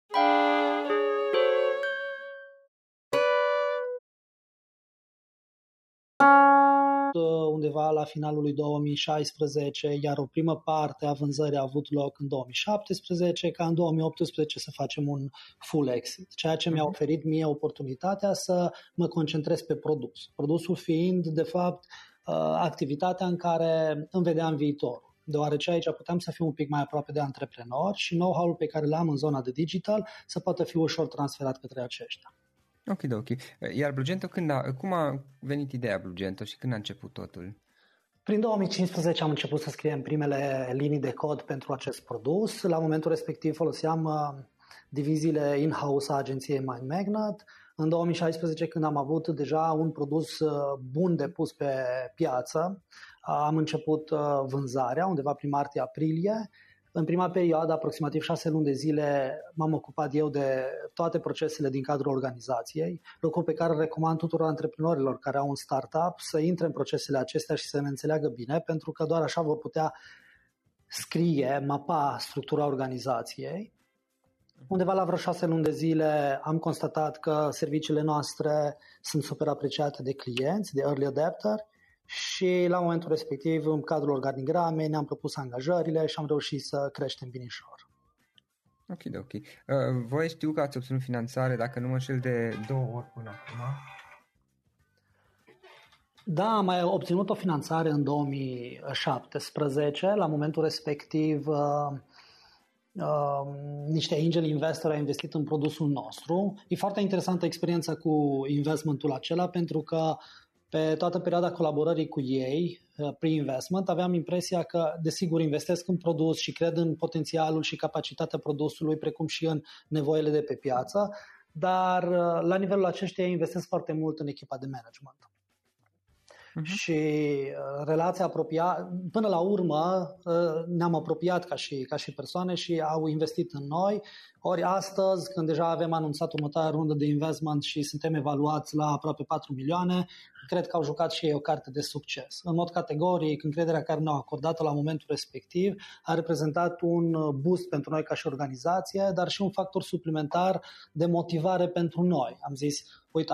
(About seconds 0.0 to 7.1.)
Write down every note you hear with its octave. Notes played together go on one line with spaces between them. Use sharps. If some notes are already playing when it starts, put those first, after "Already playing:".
D4 G#4 F5 G5 B5
G#4 C#5
F#4 A4 C5
G6
B4 D5
C#4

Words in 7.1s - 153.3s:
uh, undeva la finalul lui 2016, iar o primă parte a vânzării a avut loc în 2017, ca în 2018 să facem un full exit, ceea ce mi-a mhm. oferit mie oportunitatea să mă concentrez pe produs. Produsul fiind, de fapt, uh, activitatea în care îmi vedeam viitor deoarece aici puteam să fiu un pic mai aproape de antreprenori și know-how-ul pe care l-am în zona de digital să poată fi ușor transferat către aceștia. Ok, ok. Iar Blugento, când a, cum a venit ideea Blugento și când a început totul? Prin 2015 am început să scriem primele linii de cod pentru acest produs. La momentul respectiv foloseam uh, diviziile in-house a agenției Mind Magnet. În 2016, când am avut deja un produs uh, bun de pus pe piață, am început uh, vânzarea undeva prin martie-aprilie în prima perioadă, aproximativ șase luni de zile, m-am ocupat eu de toate procesele din cadrul organizației, lucru pe care recomand tuturor antreprenorilor care au un startup să intre în procesele acestea și să ne înțeleagă bine, pentru că doar așa vor putea scrie, mapa structura organizației. Undeva la vreo șase luni de zile am constatat că serviciile noastre sunt super apreciate de clienți, de early adapter și la momentul respectiv, în cadrul organigramei, ne-am propus angajările și am reușit să creștem binișor. Ok, ok. Uh, voi știu că ați obținut finanțare, dacă nu mă înșel, de două ori până acum. Da, am mai obținut o finanțare în 2017. La momentul respectiv, uh, uh, niște angel investor au investit în produsul nostru. E foarte interesantă experiența cu investmentul acela pentru că pe toată perioada colaborării cu ei, uh, pre-investment, aveam impresia că, desigur, investesc în produs și cred în potențialul și capacitatea produsului, precum și în nevoile de pe piață, dar uh, la nivelul acestuia investesc foarte mult în echipa de management. Uh-huh. Și uh, relația apropiată, până la urmă ne-am apropiat ca și, ca și persoane și au investit în noi ori astăzi, când deja avem anunțat următoarea rundă de investment și suntem evaluați la aproape 4 milioane, cred că au jucat și ei o carte de succes. În mod categoric, încrederea care ne-au acordat-o la momentul respectiv a reprezentat un boost pentru noi ca și organizație, dar și un factor suplimentar de motivare pentru noi. Am zis, uite,